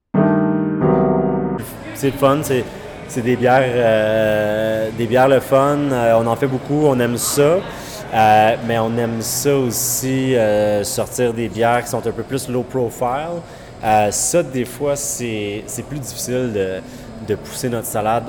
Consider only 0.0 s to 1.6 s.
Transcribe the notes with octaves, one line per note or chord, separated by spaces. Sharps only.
G2 D#3 A3 D#4
C2 C3 D#3 F#3 B3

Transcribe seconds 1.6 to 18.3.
le- c'est le fun, c'est, c'est des bières, euh, des bières le fun. Euh, on en fait beaucoup, on aime ça. Euh, mais on aime ça aussi, sortir des bières qui sont un peu plus low profile. Ça, des fois, c'est, c'est plus difficile de, de pousser notre salade